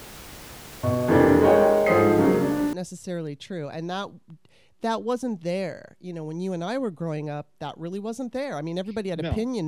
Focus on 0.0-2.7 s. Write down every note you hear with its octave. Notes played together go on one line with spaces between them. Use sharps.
B2
F2 C3 E3 A#3 D4
G#3 A#4 C#5 F#5 G5
G#2 F3 A4 C5 D#6 C7
C#3 F#3 A#3
D4